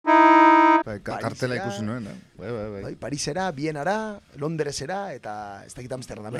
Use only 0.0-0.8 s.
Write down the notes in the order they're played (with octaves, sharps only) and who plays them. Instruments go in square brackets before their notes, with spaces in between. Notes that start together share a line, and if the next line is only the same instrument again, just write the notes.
[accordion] D#4 E4